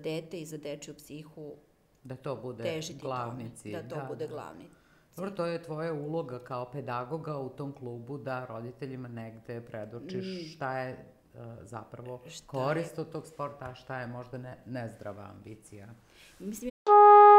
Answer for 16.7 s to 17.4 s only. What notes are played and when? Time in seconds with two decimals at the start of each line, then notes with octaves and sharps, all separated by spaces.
16.88 G#4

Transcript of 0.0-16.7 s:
dete i za dečju psihu da to bude glavni cilj. Da to da, bude da. glavni Dobro, to je tvoja uloga kao pedagoga u tom klubu da roditeljima negde predočiš mm. šta je uh, zapravo šta korist od tog sporta, a šta je možda ne, nezdrava ambicija. Mislim,